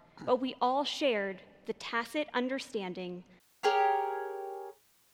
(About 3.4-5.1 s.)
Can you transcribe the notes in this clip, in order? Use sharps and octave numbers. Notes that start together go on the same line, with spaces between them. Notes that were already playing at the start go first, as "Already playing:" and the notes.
G4 G#4 A#4 C#5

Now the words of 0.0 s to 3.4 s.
but we all shared the tacit understanding